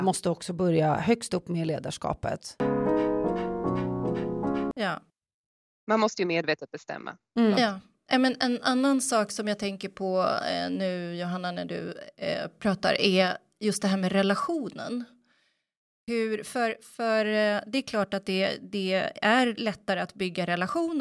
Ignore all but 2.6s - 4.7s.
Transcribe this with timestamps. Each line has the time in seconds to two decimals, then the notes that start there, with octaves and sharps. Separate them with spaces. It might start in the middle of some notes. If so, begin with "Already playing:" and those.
Already playing: C#3 G#3 B3
2.85 G#3 B3 D#4
3.24 F#3 A#3 F4
3.64 B2 F#3 C#4 F#4
4.03 F3 G#3 B3
4.43 G#3 C#4 F4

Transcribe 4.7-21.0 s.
ja. Man måste ju medvetet bestämma. Mm. Ja. Men en annan sak som jag tänker på eh, nu, Johanna, när du eh, pratar, är just det här med relationen. Hur, för för eh, det är klart att det, det är lättare att bygga relation